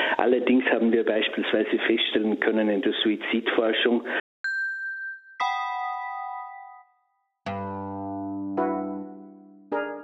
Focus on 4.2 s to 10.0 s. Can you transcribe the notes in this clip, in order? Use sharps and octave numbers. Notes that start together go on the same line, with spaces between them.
G6
F#5 G5 B5 D#6 B6
G2
E4 F#4 B4
D4 G#4 A#4